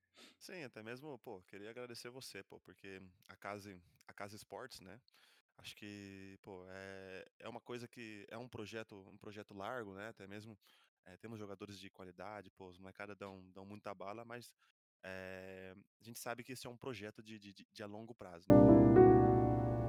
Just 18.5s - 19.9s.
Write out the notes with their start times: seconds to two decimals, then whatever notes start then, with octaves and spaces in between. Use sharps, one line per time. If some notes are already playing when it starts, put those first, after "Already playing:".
Already playing: C2 A#2 G3 A#3 D4
18.68 E4
18.96 F#4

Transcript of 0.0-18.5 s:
Sim, até mesmo, pô, queria agradecer você, pô, porque a Casa, a Casa Esportes, né? Acho que, pô, é, é uma coisa que é um projeto, um projeto largo, né? Até mesmo é, temos jogadores de qualidade, pô, os molecadas dão, dão muita bala, mas é, a gente sabe que esse é um projeto de, de, de a longo prazo,